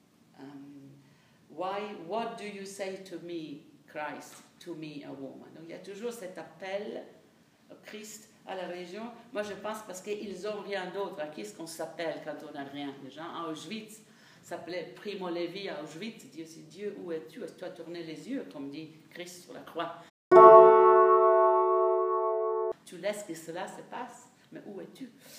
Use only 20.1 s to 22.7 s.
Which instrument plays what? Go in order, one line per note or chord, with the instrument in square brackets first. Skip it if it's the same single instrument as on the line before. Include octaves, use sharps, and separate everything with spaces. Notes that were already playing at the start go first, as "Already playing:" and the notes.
[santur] A3 F#4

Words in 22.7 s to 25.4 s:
Tu laisses que cela se passe, mais où es-tu?